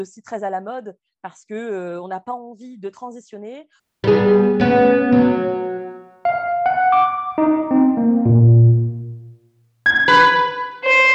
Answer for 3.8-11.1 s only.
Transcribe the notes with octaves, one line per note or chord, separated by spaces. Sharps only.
G3 B3 G#4
B3 C#4
F#3
F5
F#5
D6
D#4
C4
A#3
A#2
G#6
B4
C5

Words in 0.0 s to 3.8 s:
aussi très à la mode parce que euh, n'a pas envie de transitionner,